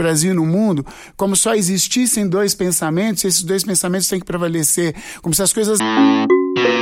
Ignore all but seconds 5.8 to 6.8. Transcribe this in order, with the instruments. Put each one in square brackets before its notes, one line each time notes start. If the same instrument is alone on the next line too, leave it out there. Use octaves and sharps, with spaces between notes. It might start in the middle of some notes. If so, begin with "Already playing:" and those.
Already playing: [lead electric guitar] A2
[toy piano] C#4
F#4
[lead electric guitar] B2
[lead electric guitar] A#2 [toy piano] B4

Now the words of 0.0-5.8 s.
Brasil e no mundo, como só existissem dois pensamentos, esses dois pensamentos têm que prevalecer, como se as coisas